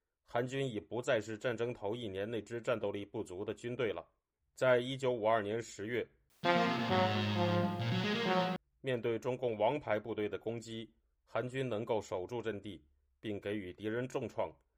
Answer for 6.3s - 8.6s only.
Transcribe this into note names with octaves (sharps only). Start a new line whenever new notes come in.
F3 C4
A#3
C3
A#2
G#2 F#3
F3
A#2
F#3
G#3
A#3
F3 F#3